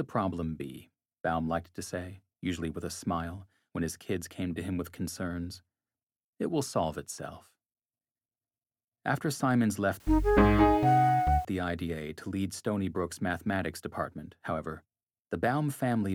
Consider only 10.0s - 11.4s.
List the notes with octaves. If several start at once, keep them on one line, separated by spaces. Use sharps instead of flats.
F#1 D#4
G#4
A#1 G#2 G#3
D#4 G#4 G#5
C3 F#5
D2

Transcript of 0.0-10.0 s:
the problem be, Baum liked to say, usually with a smile, when his kids came to him with concerns. It will solve itself. After Simons left